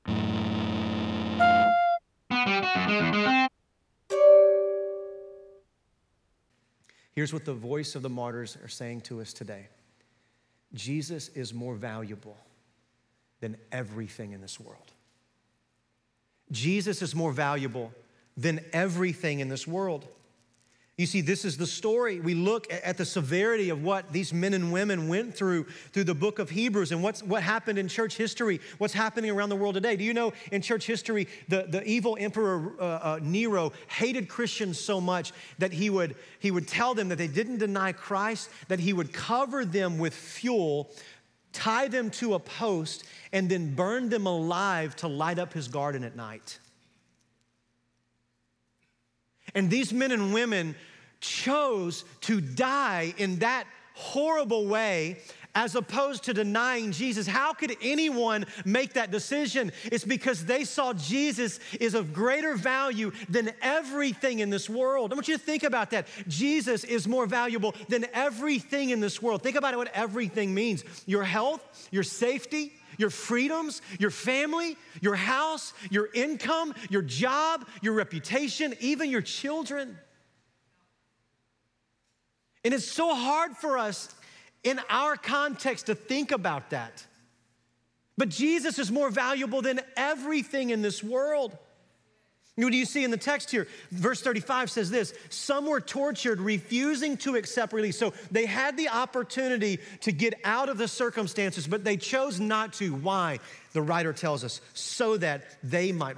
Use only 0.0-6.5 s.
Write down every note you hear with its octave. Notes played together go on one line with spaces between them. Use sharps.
F#2 A2
F5
B3
G3
F#4
F#2
G#3
E2
G#3
C4
G4 C#5 D5